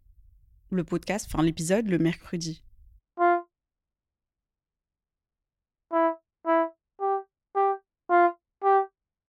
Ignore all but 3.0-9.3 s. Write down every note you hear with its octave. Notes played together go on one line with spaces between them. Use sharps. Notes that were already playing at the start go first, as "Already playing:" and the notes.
F4
E4
E4
G4
G4
F4
G4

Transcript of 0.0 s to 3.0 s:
le podcast, enfin l'épisode, le mercredi.